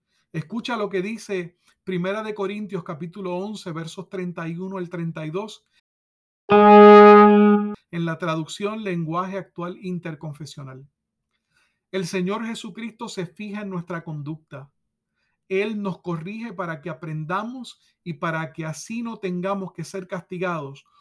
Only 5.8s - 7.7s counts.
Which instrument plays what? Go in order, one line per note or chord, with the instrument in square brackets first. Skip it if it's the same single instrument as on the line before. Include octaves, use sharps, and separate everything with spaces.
[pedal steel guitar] G#3 [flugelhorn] G#4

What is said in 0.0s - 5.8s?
Escucha lo que dice Primera de Corintios capítulo 11 versos 31 al 32